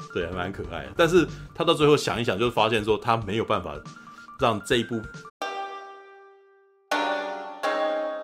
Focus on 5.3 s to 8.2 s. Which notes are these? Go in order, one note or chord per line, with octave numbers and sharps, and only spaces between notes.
G4
C#3 F#3 G3 D4
G#3 C4 C#4 D#4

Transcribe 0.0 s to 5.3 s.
对，还蛮可爱的。但是他到最后想一想，就发现说他没有办法让这一部，